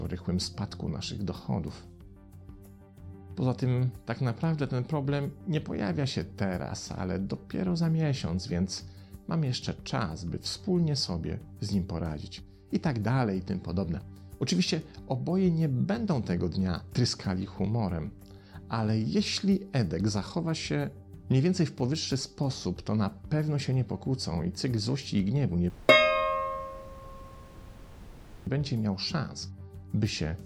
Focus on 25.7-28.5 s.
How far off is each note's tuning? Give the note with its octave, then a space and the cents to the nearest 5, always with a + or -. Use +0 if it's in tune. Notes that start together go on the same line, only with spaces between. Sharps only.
C5 +45 D#5 +0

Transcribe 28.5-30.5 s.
będzie miał szans, by się